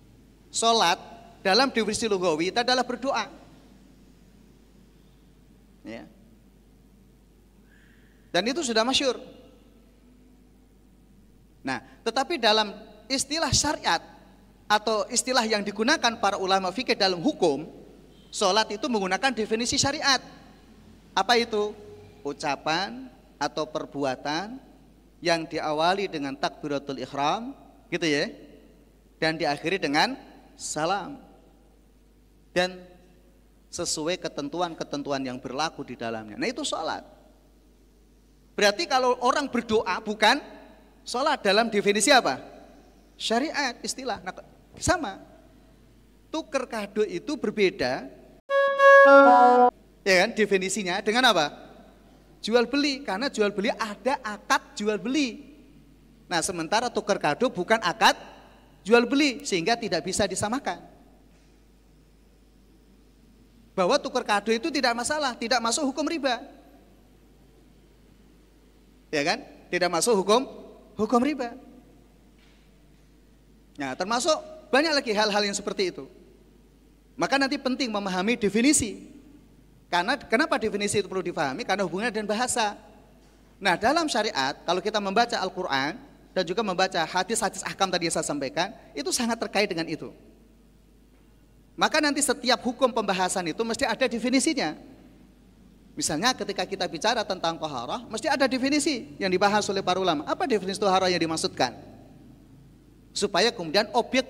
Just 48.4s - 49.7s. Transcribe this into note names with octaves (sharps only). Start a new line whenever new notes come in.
C#5
C#5
C#4
B3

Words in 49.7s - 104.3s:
ya kan? Definisinya dengan apa? Jual beli, karena jual beli ada akad jual beli. Nah, sementara tuker kado bukan akad jual beli, sehingga tidak bisa disamakan. Bahwa tuker kado itu tidak masalah, tidak masuk hukum riba. Ya kan? Tidak masuk hukum hukum riba. Nah, termasuk banyak lagi hal-hal yang seperti itu. Maka nanti penting memahami definisi. Karena kenapa definisi itu perlu difahami? Karena hubungannya dengan bahasa. Nah, dalam syariat kalau kita membaca Al-Qur'an dan juga membaca hadis-hadis ahkam tadi yang saya sampaikan, itu sangat terkait dengan itu. Maka nanti setiap hukum pembahasan itu mesti ada definisinya. Misalnya ketika kita bicara tentang toharah, mesti ada definisi yang dibahas oleh para ulama. Apa definisi toharah yang dimaksudkan? supaya kemudian objek